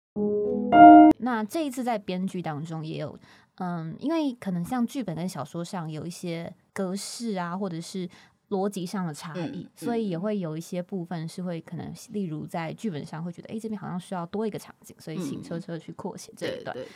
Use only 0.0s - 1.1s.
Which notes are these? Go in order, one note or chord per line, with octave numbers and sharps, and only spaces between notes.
G#3
B3
D#4 F5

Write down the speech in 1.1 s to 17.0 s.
那这一次在编剧当中也有，嗯，因为可能像剧本跟小说上有一些格式啊，或者是。逻辑上的差异，所以也会有一些部分是会可能，例如在剧本上会觉得，哎，这边好像需要多一个场景，所以请车车去扩写这一段。